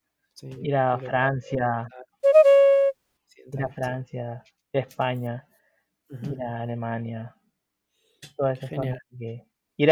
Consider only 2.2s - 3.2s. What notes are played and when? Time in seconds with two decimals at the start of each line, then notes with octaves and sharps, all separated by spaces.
2.24 C#5
2.33 D#5
2.44 C#5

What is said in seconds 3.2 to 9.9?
ir a Francia, ir a España, ir a Alemania, todas esas cosas ir